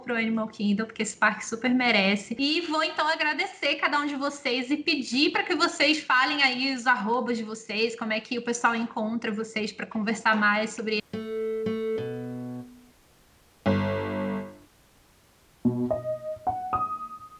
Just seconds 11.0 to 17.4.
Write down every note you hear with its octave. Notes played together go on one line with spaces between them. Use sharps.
A3
A3
B2
G1
B2
D#5
F#5
D#6